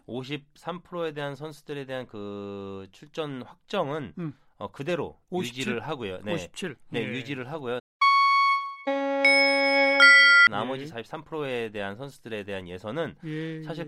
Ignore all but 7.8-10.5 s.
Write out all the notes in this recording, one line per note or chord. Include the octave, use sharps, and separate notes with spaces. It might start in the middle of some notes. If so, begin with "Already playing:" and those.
C#6
C#4
C#7
F6 B6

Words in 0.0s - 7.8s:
53%에 대한 선수들에 대한 그 출전 확정은 음. 어, 그대로 57? 유지를 하고요. 네. 57. 네, 예. 유지를 하고요.